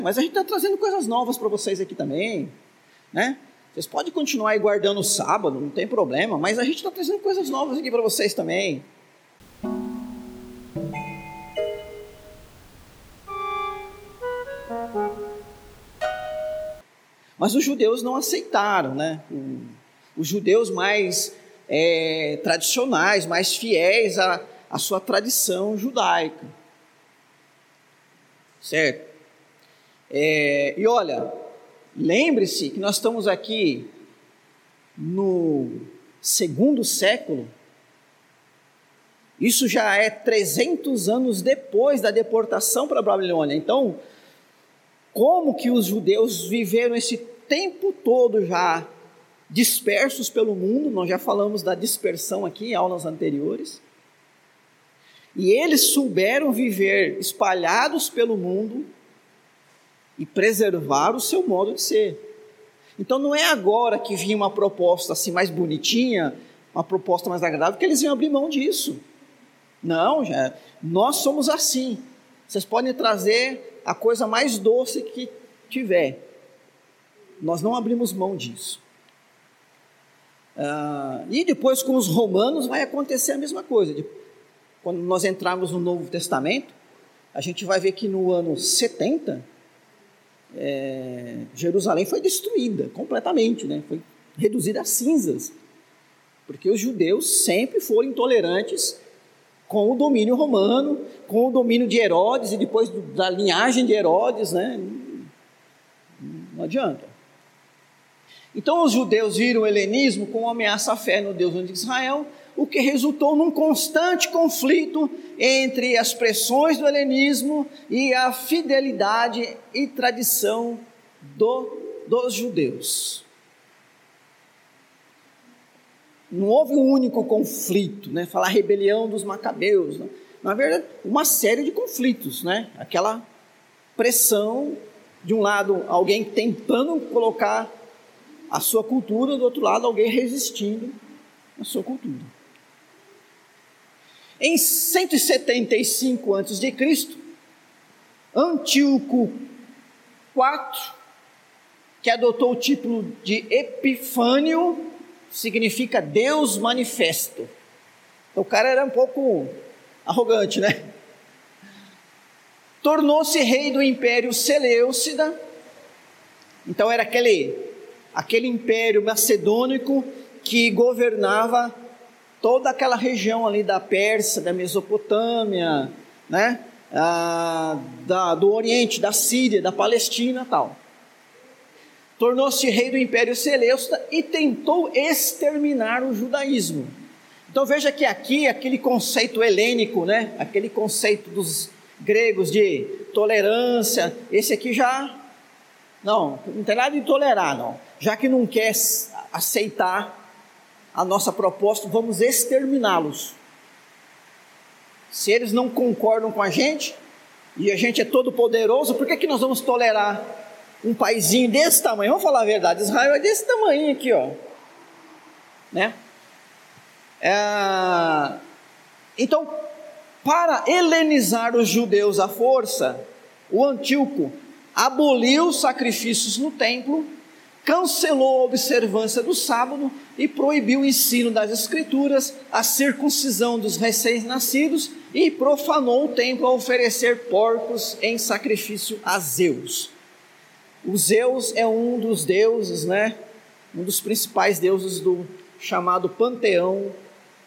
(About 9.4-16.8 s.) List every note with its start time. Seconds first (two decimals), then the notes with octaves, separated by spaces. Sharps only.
9.63 G#3 A3 B3 F#4
10.75 D3 D#3 F#3 G3 E4
10.93 F#5 A5 C7 C#7 D#7
11.55 G#4 A#4 D#5 C7 F#7
13.29 G4 G#4 D6
14.20 B4
14.45 C#5
14.68 A#3
14.93 G#3
16.01 D#5 F#5 F6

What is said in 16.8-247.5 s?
Mas os judeus não aceitaram, né? Os judeus mais é, tradicionais, mais fiéis à, à sua tradição judaica. Certo? É, e olha, lembre-se que nós estamos aqui no segundo século. Isso já é 300 anos depois da deportação para a Babilônia. Então, como que os judeus viveram esse tempo todo já dispersos pelo mundo, nós já falamos da dispersão aqui em aulas anteriores. E eles souberam viver espalhados pelo mundo e preservar o seu modo de ser. Então não é agora que vinha uma proposta assim mais bonitinha, uma proposta mais agradável, que eles iam abrir mão disso. Não, já, nós somos assim. Vocês podem trazer a coisa mais doce que tiver. Nós não abrimos mão disso. Ah, e depois com os romanos vai acontecer a mesma coisa. Quando nós entrarmos no Novo Testamento, a gente vai ver que no ano 70, é, Jerusalém foi destruída completamente, né? foi reduzida a cinzas. Porque os judeus sempre foram intolerantes com o domínio romano, com o domínio de Herodes e depois da linhagem de Herodes, né? Não adianta. Então os judeus viram o helenismo como ameaça à fé no Deus de Israel, o que resultou num constante conflito entre as pressões do helenismo e a fidelidade e tradição do, dos judeus. Não houve um único conflito, né? Falar rebelião dos macabeus. Né? Na verdade, uma série de conflitos, né? Aquela pressão, de um lado, alguém tentando colocar a sua cultura, do outro lado, alguém resistindo à sua cultura. Em 175 a.C., Antíoco IV, que adotou o título de Epifânio, significa Deus manifesto. Então, o cara era um pouco arrogante, né? tornou-se rei do império Seleucida. Então era aquele, aquele império macedônico que governava toda aquela região ali da Pérsia, da Mesopotâmia, né? Ah, da, do Oriente, da Síria, da Palestina tal. Tornou-se rei do Império Seleucida e tentou exterminar o judaísmo. Então veja que aqui aquele conceito helênico, né? Aquele conceito dos gregos de tolerância, esse aqui já não, não tem nada de tolerar, não. Já que não quer aceitar a nossa proposta, vamos exterminá-los. Se eles não concordam com a gente, e a gente é todo poderoso, por que, que nós vamos tolerar um paizinho desse tamanho? Vamos falar a verdade, Israel é desse tamanho aqui, ó. Né? É... Então, para helenizar os judeus à força, o Antíoco aboliu os sacrifícios no templo cancelou a observância do sábado e proibiu o ensino das escrituras, a circuncisão dos recém-nascidos e profanou o templo a oferecer porcos em sacrifício a Zeus. O Zeus é um dos deuses, né? Um dos principais deuses do chamado panteão